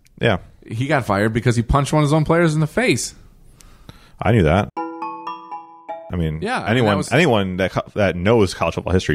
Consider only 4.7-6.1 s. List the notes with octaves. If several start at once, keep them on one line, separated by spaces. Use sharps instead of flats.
E4 B4 G#5 B5
A5 C#6
B5 D6
G#5 B5
E5 G#5